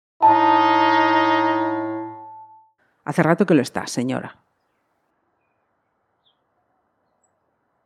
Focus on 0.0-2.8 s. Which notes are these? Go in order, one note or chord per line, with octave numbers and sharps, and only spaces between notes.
A2 D#4 A5